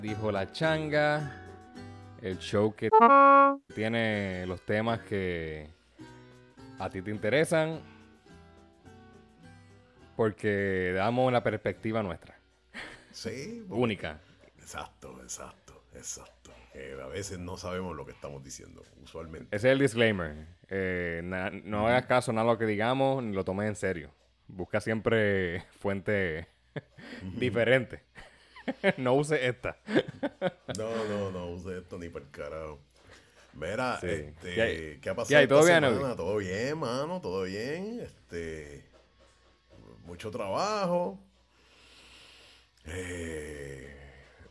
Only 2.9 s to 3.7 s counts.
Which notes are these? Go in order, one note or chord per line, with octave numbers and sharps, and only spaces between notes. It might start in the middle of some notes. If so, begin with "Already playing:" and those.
A4
A#3
C#4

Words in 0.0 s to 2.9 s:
dijo la changa, el show que